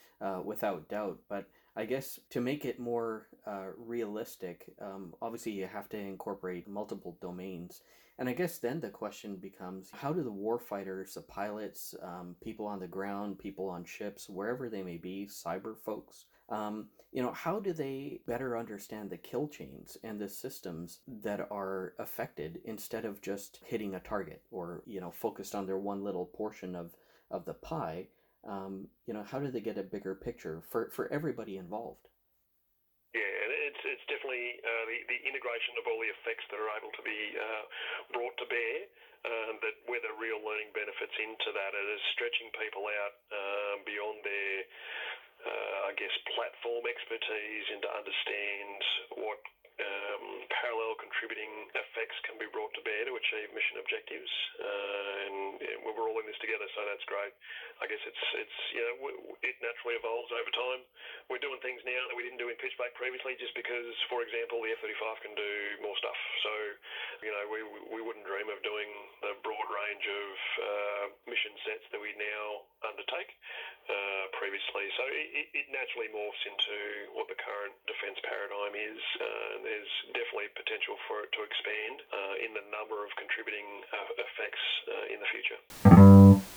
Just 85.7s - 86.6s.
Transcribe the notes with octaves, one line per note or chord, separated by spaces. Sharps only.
G2
F2
G2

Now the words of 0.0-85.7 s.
uh, without doubt. But I guess to make it more uh, realistic, um, obviously you have to incorporate multiple domains, and I guess then the question becomes: How do the warfighters, the pilots, um, people on the ground, people on ships, wherever they may be, cyber folks, Um, you know, how do they better understand the kill chains and the systems that are affected instead of just hitting a target or you know focused on their one little portion of of the pie? Um, you know, how do they get a bigger picture for for everybody involved? Yeah, it's it's definitely uh, the the integration of all the effects that are able to be uh, brought to bear. Um, that where the real learning benefits into that, it is stretching people out um, beyond their Uh, I guess, platform expertise and to understand what um, parallel contributing effects can be brought to bear to achieve mission objectives. Uh, and, we're all in this together, so that's great. I guess it's it's you know it naturally evolves over time. We're doing things now that we didn't do in Pitch Black previously, just because, for example, the F-35 can do more stuff. So you know we we wouldn't dream of doing the broad range of uh, mission sets that we now undertake uh, previously. So it, it, naturally morphs into what the current defence paradigm is. There's definitely potential for it to expand uh, in the number of contributing uh, effects uh, in the future.